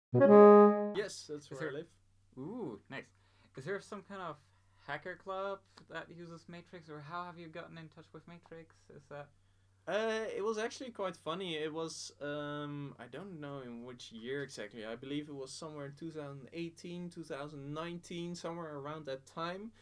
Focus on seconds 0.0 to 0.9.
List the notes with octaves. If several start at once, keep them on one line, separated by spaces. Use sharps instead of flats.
B2
C#4
G#3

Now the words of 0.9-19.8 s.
Yes, that's Is where there- I live. Ooh, nice. Is there some kind of hacker club that uses Matrix, or how have you gotten in touch with Matrix? Is that Uh, it was actually quite funny. It was um, I don't know in which year exactly. I believe it was somewhere in 2018, 2019, somewhere around that time.